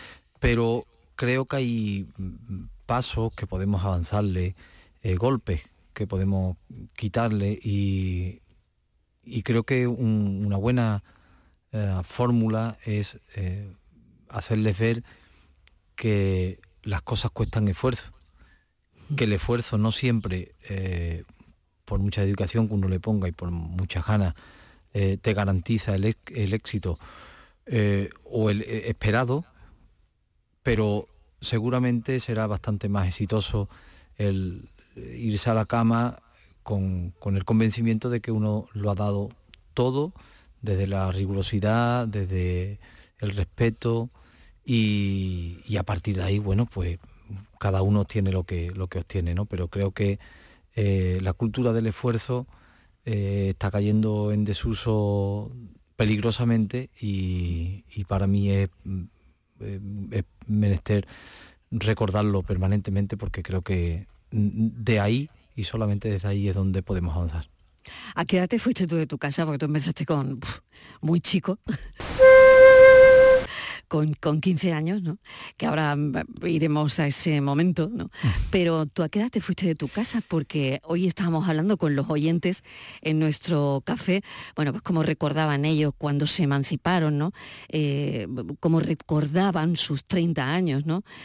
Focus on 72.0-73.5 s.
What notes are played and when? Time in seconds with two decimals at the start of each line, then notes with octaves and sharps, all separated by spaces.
72.19 C5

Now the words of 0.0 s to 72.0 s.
pero creo que hay mm, pasos que podemos avanzarle, eh, golpes que podemos quitarle y, y creo que un- una buena eh, fórmula es eh, hacerles ver que las cosas cuestan esfuerzo, que el esfuerzo no siempre, eh, por mucha dedicación que uno le ponga y por muchas ganas, eh, te garantiza el, el éxito o el esperado, pero seguramente será bastante más exitoso el irse a la cama con, con el convencimiento de que uno lo ha dado todo, desde la rigurosidad, desde el respeto y, a partir de ahí, bueno, pues cada uno tiene lo que, lo que obtiene, ¿no? Pero creo que eh, la cultura del esfuerzo eh, está cayendo en desuso peligrosamente y, para mí es, mm, es menester recordarlo permanentemente porque creo que de ahí y solamente desde ahí es donde podemos avanzar. ¿A qué edad te fuiste tú de tu casa? Porque tú empezaste con muy chico,